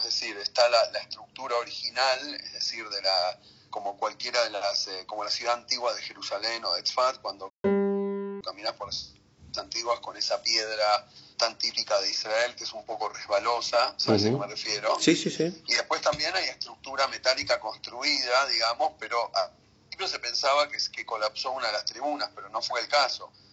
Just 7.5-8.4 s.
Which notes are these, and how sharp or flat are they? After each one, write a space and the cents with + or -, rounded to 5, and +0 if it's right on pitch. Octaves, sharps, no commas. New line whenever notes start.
G3 +25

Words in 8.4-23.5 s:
caminas por las antiguas con esa piedra tan típica de Israel, que es un poco resbalosa, ¿sabes uh -huh. a qué me refiero? Sí, sí, sí. Y después también hay estructura metálica construida, digamos, pero al principio se pensaba que, que colapsó una de las tribunas, pero no fue el caso